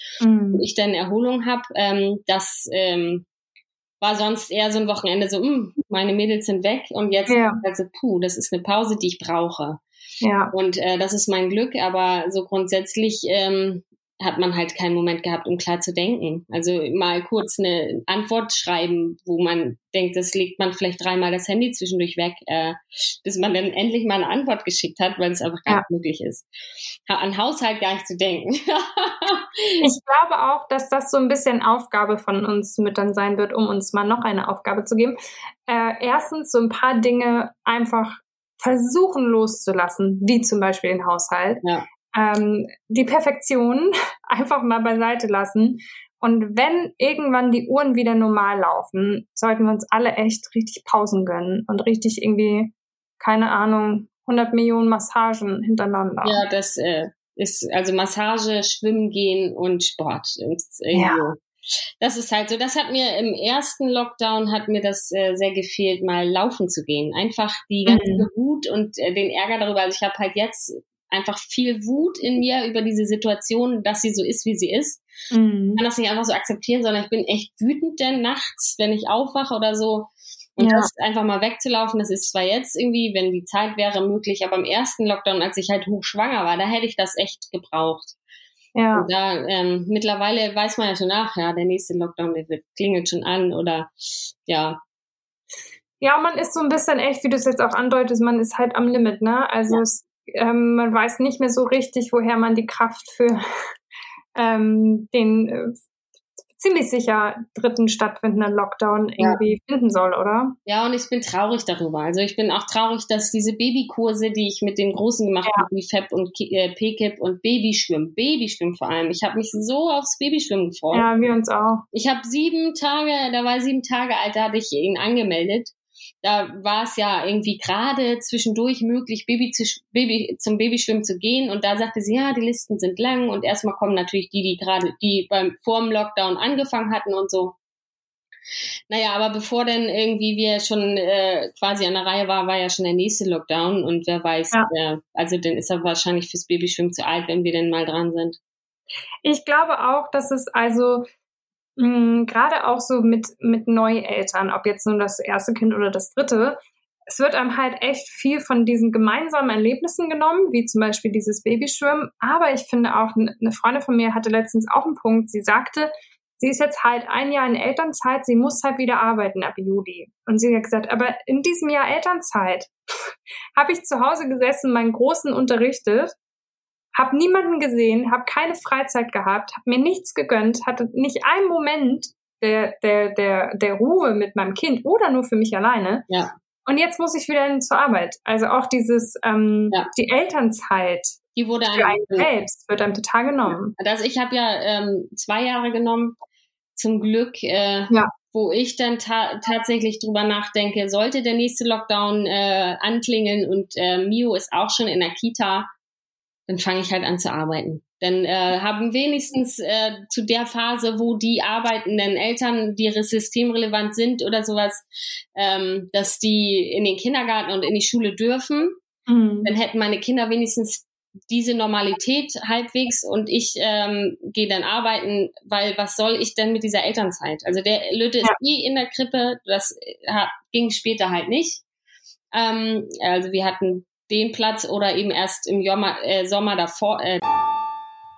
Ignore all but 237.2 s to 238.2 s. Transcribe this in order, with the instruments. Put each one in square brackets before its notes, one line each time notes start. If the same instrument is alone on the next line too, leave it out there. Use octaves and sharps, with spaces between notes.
[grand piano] G#5 A5 D6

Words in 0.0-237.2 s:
mhm. und ich dann Erholung habe. Ähm, das ähm, war sonst eher so ein Wochenende so, mh, hm, meine Mädels sind weg und jetzt ja. also puh, das ist eine Pause, die ich brauche. Ja. Und äh, das ist mein Glück, aber so grundsätzlich ähm, hat man halt keinen Moment gehabt, um klar zu denken. Also mal kurz eine Antwort schreiben, wo man denkt, das legt man vielleicht dreimal das Handy zwischendurch weg, äh, bis man dann endlich mal eine Antwort geschickt hat, weil es einfach gar nicht möglich ist. An Haushalt gar nicht zu denken. ich glaube auch, dass das so ein bisschen Aufgabe von uns Müttern sein wird, um uns mal noch eine Aufgabe zu geben. Äh, erstens so ein paar Dinge einfach versuchen loszulassen, wie zum Beispiel den Haushalt. Ja. Ähm, die Perfektion einfach mal beiseite lassen. Und wenn irgendwann die Uhren wieder normal laufen, sollten wir uns alle echt richtig Pausen gönnen und richtig irgendwie, keine Ahnung, 100 Millionen Massagen hintereinander. Ja, das äh, ist also Massage, Schwimmen gehen und Sport. Ja das ist halt so. Das hat mir im ersten Lockdown hat mir das äh, sehr gefehlt, mal laufen zu gehen. Einfach die ganze mhm. Wut und äh, den Ärger darüber. Also ich habe halt jetzt einfach viel Wut in mir über diese Situation, dass sie so ist, wie sie ist. Mhm. Ich kann das nicht einfach so akzeptieren, sondern ich bin echt wütend denn nachts, wenn ich aufwache oder so. Und ja. das einfach mal wegzulaufen, das ist zwar jetzt irgendwie, wenn die Zeit wäre, möglich, aber im ersten Lockdown, als ich halt hochschwanger war, da hätte ich das echt gebraucht. Ja. Und da, ähm, mittlerweile weiß man ja schon nach, ja, der nächste Lockdown, der wird, klingelt schon an oder ja. Ja, man ist so ein bisschen echt, wie du es jetzt auch andeutest, man ist halt am Limit, ne? Also ja. es, ähm, man weiß nicht mehr so richtig, woher man die Kraft für ähm, den äh, ziemlich sicher dritten stattfindenden Lockdown irgendwie ja. finden soll, oder? Ja, und ich bin traurig darüber. Also ich bin auch traurig, dass diese Babykurse, die ich mit den Großen gemacht ja. habe, wie FEP und äh, PKIP und Babyschwimmen, Babyschwimmen vor allem. Ich habe mich so aufs Babyschwimmen gefreut. Ja, wir uns auch. Ich habe sieben Tage, da war sieben Tage alt, da hatte ich ihn angemeldet da war es ja irgendwie gerade zwischendurch möglich, Baby, zu, Baby zum Babyschwimmen zu gehen. Und da sagte sie, ja, die Listen sind lang. Und erstmal kommen natürlich die, die gerade, die beim vorm Lockdown angefangen hatten und so. Naja, aber bevor dann irgendwie wir schon äh, quasi an der Reihe war, war ja schon der nächste Lockdown und wer weiß, ja. äh, also dann ist er wahrscheinlich fürs Babyschwimmen zu alt, wenn wir denn mal dran sind. Ich glaube auch, dass es also mh, gerade auch so mit, mit Neueltern, ob jetzt nun das erste Kind oder das dritte, es wird einem halt echt viel von diesen gemeinsamen Erlebnissen genommen, wie zum Beispiel dieses Babyschwimmen. Aber ich finde auch, eine Freundin von mir hatte letztens auch einen Punkt. Sie sagte, sie ist jetzt halt ein Jahr in Elternzeit, sie muss halt wieder arbeiten ab Juli. Und sie hat gesagt, aber in diesem Jahr Elternzeit habe ich zu Hause gesessen, meinen Großen unterrichtet, habe niemanden gesehen, habe keine Freizeit gehabt, habe mir nichts gegönnt, hatte nicht einen Moment der, der, der, der Ruhe mit meinem Kind oder nur für mich alleine. Ja. Und jetzt muss ich wieder zur Arbeit. Also auch dieses, ähm, ja. die Elternzeit, die wurde für einen selbst, wird einem total genommen. Also ich habe ja ähm, zwei Jahre genommen, zum Glück, äh, ja. wo ich dann ta tatsächlich drüber nachdenke, sollte der nächste Lockdown äh, anklingeln und äh, Mio ist auch schon in der Kita, dann fange ich halt an zu arbeiten. Dann äh, haben wenigstens äh, zu der Phase, wo die arbeitenden Eltern, die systemrelevant sind oder sowas, ähm, dass die in den Kindergarten und in die Schule dürfen. Mhm. Dann hätten meine Kinder wenigstens diese Normalität halbwegs und ich ähm, gehe dann arbeiten, weil was soll ich denn mit dieser Elternzeit? Also der Lütte ja. ist eh in der Krippe, das hat, ging später halt nicht. Ähm, also wir hatten den Platz oder eben erst im Sommer, äh, Sommer davor, äh,